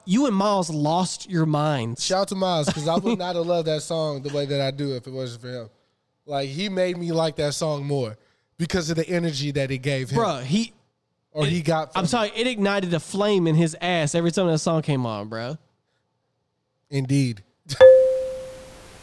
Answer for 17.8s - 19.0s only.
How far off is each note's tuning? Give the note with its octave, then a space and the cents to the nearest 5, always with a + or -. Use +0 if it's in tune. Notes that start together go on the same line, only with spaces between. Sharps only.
C5 -5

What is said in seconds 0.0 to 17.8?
You and Miles lost your minds. shout out to Miles because I would not have loved that song the way that I do if it wasn't for him. Like he made me like that song more because of the energy that it gave him, Bruh, he or he got. From I'm sorry, it ignited a flame in his ass every time that song came on, bro. Indeed,